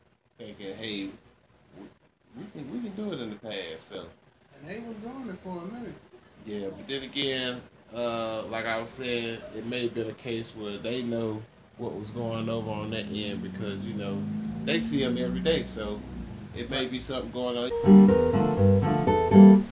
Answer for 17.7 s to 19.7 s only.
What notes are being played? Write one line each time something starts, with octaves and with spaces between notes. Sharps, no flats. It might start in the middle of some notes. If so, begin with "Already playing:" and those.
Already playing: A#4
D3 G3 A#3
E2 A#4
D3 F3 A3
G2
D3 F3 A3
E2 A4
E3 G3 A#3 A4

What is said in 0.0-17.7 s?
thinking, "Hey, we we can we can do it in the past." So And they was doing it for a minute. Yeah, but then again, uh, like I was saying, it may have been a case where they know what was going over on that end because you know they see him every day, so it may be something going on.